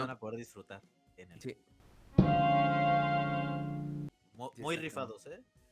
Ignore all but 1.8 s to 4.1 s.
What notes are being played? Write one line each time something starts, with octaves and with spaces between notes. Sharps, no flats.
D3 F3 G#3 C#4 C5 F5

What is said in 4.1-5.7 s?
Mu- sí, Muy rifados, ¿eh?